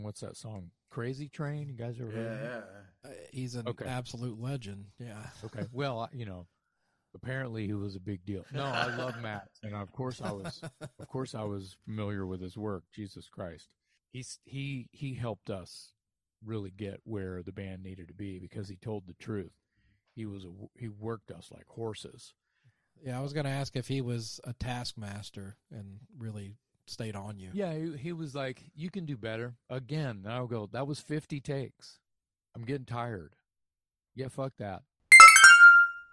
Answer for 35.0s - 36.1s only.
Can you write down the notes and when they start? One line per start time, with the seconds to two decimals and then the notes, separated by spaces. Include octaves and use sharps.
35.12 C7
35.20 E6
35.28 C#7
35.36 G6
35.44 F6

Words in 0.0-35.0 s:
What's that song? Crazy Train. You guys ever heard? Yeah. Uh, he's an Okay. absolute legend. Yeah. Okay. Well, you know, apparently he was a big deal. No, I love Max, and of course I was, of course I was familiar with his work. Jesus Christ, he's he he helped us really get where the band needed to be because he told the truth. He was a, he worked us like horses. Yeah, I was going to ask if he was a taskmaster and really stayed on you. Yeah, he, he was like, "You can do better." Again, I'll go. That was fifty takes. I'm getting tired. Yeah, fuck that.